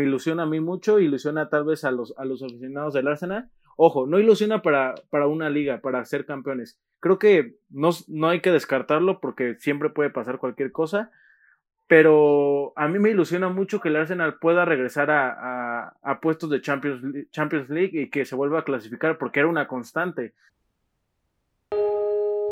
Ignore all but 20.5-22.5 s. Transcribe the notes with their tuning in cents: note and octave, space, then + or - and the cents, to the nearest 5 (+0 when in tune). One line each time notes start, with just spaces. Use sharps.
G#4 +0 D#5 +0